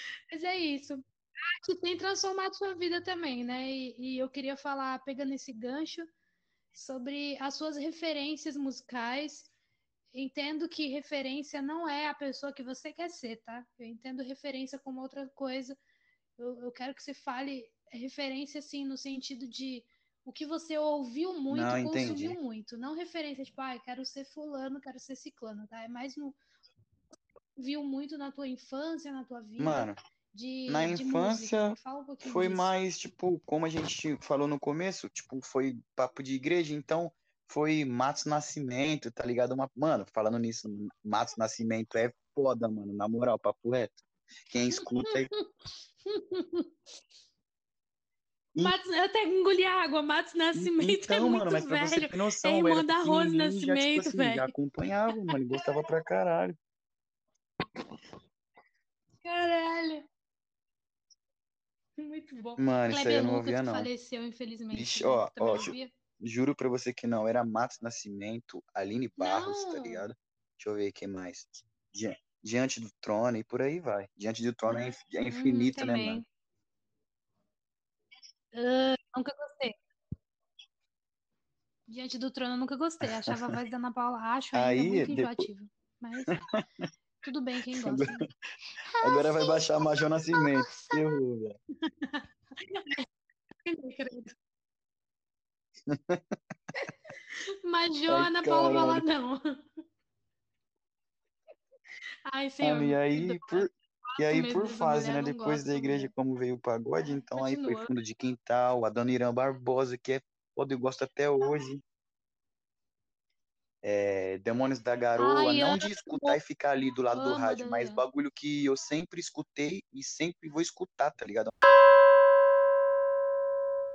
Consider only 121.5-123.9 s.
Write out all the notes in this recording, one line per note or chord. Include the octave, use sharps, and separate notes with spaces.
C#5 B5 C6 E6 G6 G#6